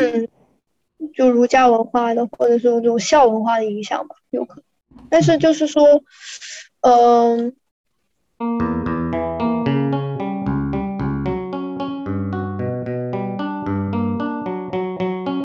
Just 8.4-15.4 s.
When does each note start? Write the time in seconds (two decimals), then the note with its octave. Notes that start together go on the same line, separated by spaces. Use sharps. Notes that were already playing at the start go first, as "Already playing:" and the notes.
Already playing: A#3
8.60 E2
8.86 E2
9.13 E3
9.40 A#3
9.66 C#3
9.93 C#4
10.20 G3
10.46 C#2
10.73 G3
11.00 C#2
11.26 F#3
11.53 C#4
11.80 C#4
12.06 G2
12.33 F#4
12.59 B2
12.86 B2
13.13 G3
13.39 D4
13.66 G2
13.93 A#3
14.20 D4
14.46 F#3
14.73 F#3
15.00 F#3
15.26 C#4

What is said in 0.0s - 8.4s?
就儒家文化的，或者说这种孝文化的影响吧，有可能。但是就是说，嗯、